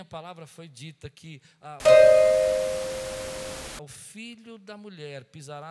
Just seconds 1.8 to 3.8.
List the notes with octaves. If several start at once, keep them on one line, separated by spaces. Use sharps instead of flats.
C5 D#5